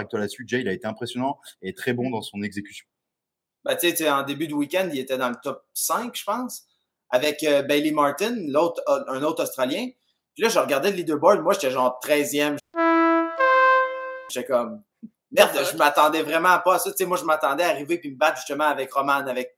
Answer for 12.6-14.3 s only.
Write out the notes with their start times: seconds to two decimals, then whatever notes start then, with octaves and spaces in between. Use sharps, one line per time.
12.76 E4
13.39 C5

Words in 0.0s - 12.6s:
avec toi là-dessus. Jay, il a été impressionnant et très bon dans son exécution. Bah, tu sais, en début de week-end, il était dans le top 5, je pense, avec euh, Bailey Martin, l'autre, euh, un autre Australien. Puis là, je regardais le leaderboard. Moi, j'étais genre 13e.